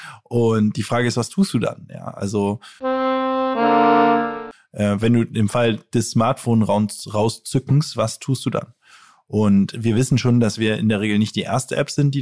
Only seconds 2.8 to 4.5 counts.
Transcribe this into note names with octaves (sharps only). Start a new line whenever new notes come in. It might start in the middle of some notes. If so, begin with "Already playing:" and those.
C4
D3 A#3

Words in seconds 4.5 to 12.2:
äh, wenn du im Fall des Smartphone raus, rauszückens, was tust du dann? Und wir wissen schon, dass wir in der Regel nicht die erste App sind, die